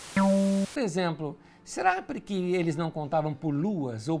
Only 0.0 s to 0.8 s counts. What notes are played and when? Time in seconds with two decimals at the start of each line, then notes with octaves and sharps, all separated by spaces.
0.16 G3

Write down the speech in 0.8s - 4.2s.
exemplo, será que eles não contavam por luas ou